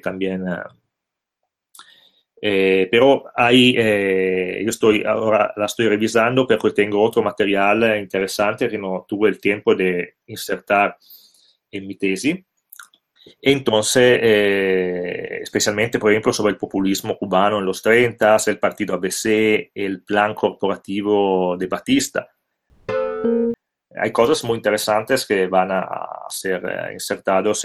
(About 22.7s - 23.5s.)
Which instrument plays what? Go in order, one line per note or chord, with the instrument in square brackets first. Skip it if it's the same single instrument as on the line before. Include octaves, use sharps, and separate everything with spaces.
[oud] B3 A4 C5
[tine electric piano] A#3 A#4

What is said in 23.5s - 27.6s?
hay cosas muy interesantes que van a ser eh, insertados